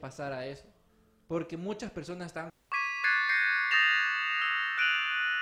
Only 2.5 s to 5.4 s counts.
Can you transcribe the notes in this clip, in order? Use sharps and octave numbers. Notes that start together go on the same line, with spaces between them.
C#6 D6 G#6 B6 D#7
F#6 G#6 A6 C7 C#7 D#7
G6 A#6 C7 C#7
D#6 G6 A6 A#6 E7 F7
E6
F#6 D7 D#7 F7 F#7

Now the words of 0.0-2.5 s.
pasara eso. Porque muchas personas estaban